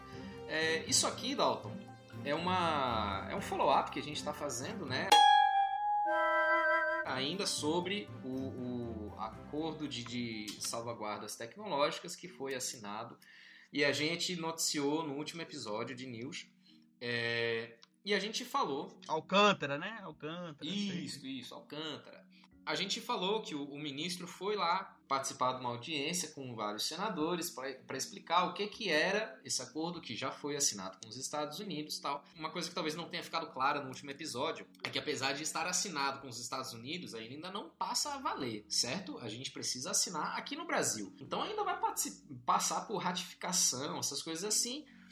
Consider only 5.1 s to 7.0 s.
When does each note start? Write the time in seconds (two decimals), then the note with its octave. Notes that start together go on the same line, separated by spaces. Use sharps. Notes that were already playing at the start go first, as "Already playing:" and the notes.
5.12 G5 G#5
6.06 E4 D#5 G6